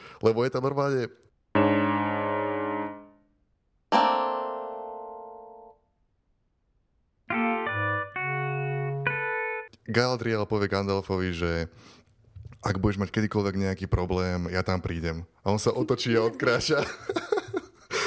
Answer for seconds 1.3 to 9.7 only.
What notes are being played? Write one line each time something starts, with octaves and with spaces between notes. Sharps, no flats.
G#2 D4 C#5 E7
A3 A#3 C4 D4
A#3 F4 G4 A4
G#2 B4 D5
C#3 F#4
A4 B4